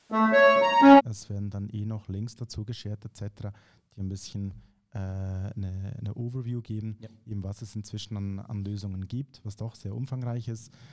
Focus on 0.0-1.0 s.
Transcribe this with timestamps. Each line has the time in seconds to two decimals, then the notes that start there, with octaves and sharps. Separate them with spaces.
0.12 A3
0.33 C#5
0.62 A#5
0.82 C#4